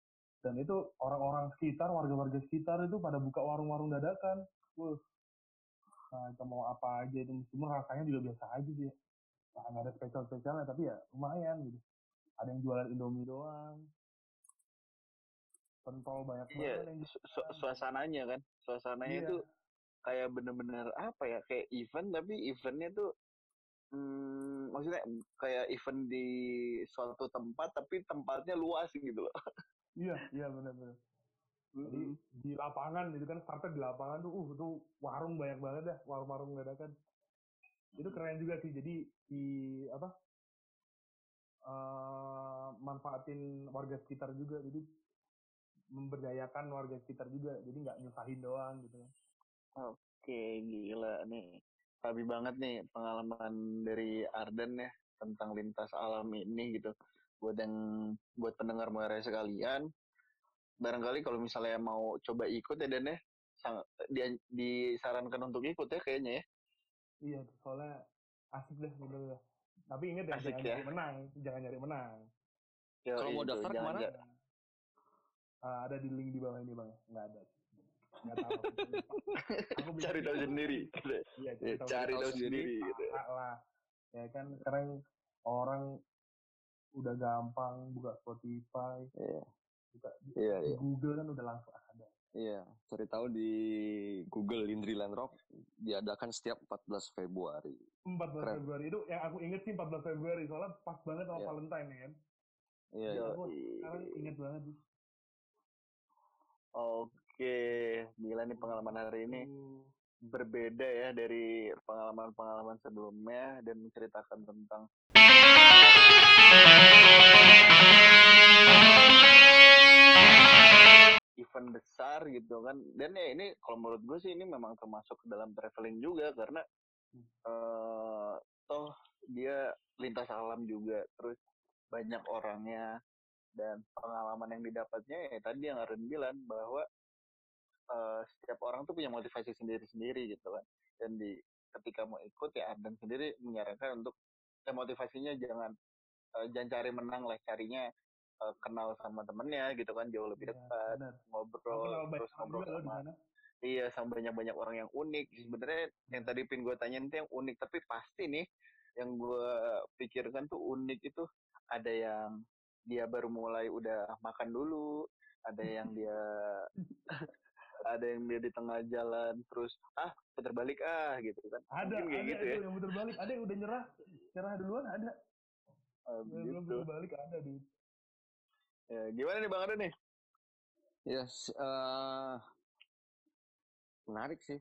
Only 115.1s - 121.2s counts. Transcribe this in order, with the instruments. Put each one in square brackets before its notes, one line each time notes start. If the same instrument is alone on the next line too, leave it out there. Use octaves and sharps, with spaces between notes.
[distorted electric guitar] A3
C4
C#4
D#4
F#4
A4
G#4
G#4
F#4
G#4
A3
F#3
E3
F#3
G#3
F#3
F#3
G#3
F#3
G#3
E3
F#3
G#3
F#3
G#3
A3
C4
C4
C#4
F#3
G#3
A3
C4
C#4
G#3
A3
G#3
A3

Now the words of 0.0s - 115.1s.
Dan itu orang-orang sekitar, warga-warga sekitar itu pada buka warung-warung dadakan. Wuh. Nah, kita mau apa aja itu meskipun rasanya juga biasa aja sih. Nah, nggak ada spesial-spesialnya tapi ya lumayan gitu. Ada yang jualan Indomie doang. Pentol banyak iya, banget. Iya, su suasananya kan. Suasananya iya. itu kayak bener-bener apa ya kayak event tapi eventnya tuh hmm, maksudnya kayak event di suatu tempat tapi tempatnya luas gitu loh iya iya benar-benar jadi di lapangan itu kan starter di lapangan tuh uh tuh warung banyak banget ya warung-warung dadakan itu keren juga sih jadi di apa uh, manfaatin warga sekitar juga jadi memberdayakan warga sekitar juga jadi nggak nyusahin doang gitu Oke, gila nih. Tapi banget nih pengalaman dari Arden ya tentang lintas alam ini gitu. Buat yang buat pendengar Muara sekalian, barangkali kalau misalnya mau coba ikut ya Dan ya, dia disarankan untuk ikut ya kayaknya ya. Iya, soalnya asik deh gitu Tapi ingat ya, asik jangan ya. nyari menang, jangan nyari menang. Kalau mau daftar ke mana? Uh, ada di link di bawah ini bang, nggak ada. Nggak tahu. Aku cari tahu sendiri iya cari, tahu, cari tahu sendiri gitu. lah. Ya kan sekarang orang udah gampang buka Spotify iya. buka di iya. Google kan udah langsung ada Iya, cari tahu di Google Indri Land Rock diadakan setiap 14 Februari. 14 Keren. Februari itu yang aku inget sih 14 Februari soalnya pas banget sama yeah. Valentine ya kan. Iya. Yeah, aku sekarang inget banget. Oke, gila nih pengalaman hari ini Uh, berbeda ya dari pengalaman-pengalaman sebelumnya dan menceritakan tentang